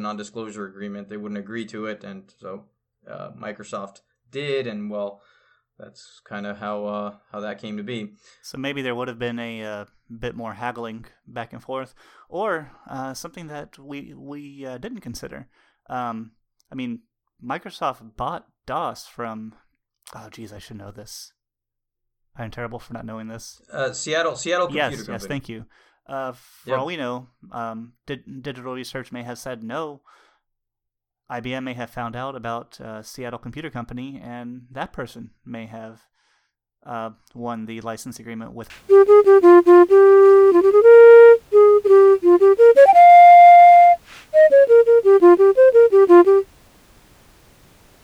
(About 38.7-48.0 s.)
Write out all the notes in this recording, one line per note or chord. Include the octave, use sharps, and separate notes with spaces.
G4
G#4
G4
F4
F4
G4
F4
G4
G#4
A#4
G#4
G#4
G4
F4
G4
A#4
C#5
G5
F5
D#5
C#5
A#4
A#4
G4
F4
G4
C5
A#4
G4
F4
G4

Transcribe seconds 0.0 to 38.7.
non-disclosure agreement. They wouldn't agree to it, and so uh, Microsoft did, and well, that's kind of how uh, how that came to be. So maybe there would have been a uh, bit more haggling back and forth, or uh, something that we we uh, didn't consider. Um, I mean, Microsoft bought DOS from. Oh, geez, I should know this. I'm terrible for not knowing this. Uh, Seattle, Seattle Computer yes, Company. Yes, thank you. Uh, for yep. all we know, um, di- digital research may have said no. IBM may have found out about uh, Seattle Computer Company, and that person may have uh, won the license agreement with